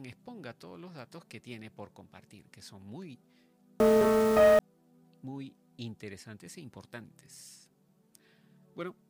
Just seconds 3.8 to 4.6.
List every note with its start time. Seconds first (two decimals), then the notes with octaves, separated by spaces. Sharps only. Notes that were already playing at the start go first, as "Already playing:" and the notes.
Already playing: A3 D#5
4.01 A3
4.37 D#5